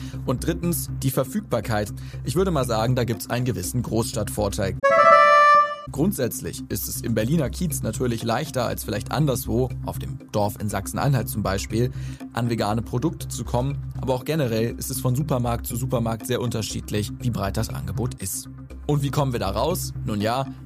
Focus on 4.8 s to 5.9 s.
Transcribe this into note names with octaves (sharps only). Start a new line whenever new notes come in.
C#5
E5
D5
E5
D5